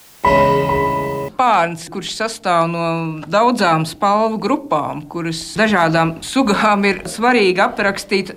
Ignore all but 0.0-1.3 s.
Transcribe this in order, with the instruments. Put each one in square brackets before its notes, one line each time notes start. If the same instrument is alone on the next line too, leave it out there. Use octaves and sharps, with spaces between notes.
[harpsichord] E2 C#3 E3 G#3 C#4 [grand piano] B5
[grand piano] B5